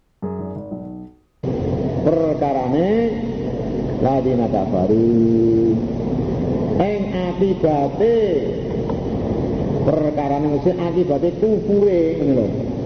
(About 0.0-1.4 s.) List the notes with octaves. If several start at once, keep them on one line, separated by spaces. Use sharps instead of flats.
F#2 G#4
G#1
G#1
B1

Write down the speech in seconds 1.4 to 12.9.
perkarane ladina kafaru ing akibate perkarane mesti akibate kufure ngene lho.